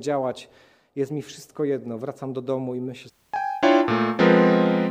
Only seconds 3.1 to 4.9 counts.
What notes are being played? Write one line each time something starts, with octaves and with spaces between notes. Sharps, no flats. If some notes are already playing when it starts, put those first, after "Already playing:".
G5 G#5
D4 E4 F4 C#5 F5 G5
A#2 A3
F3 G#3 B3 C4 A#4 B4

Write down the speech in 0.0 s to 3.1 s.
działać, jest mi wszystko jedno. Wracam do domu i myślę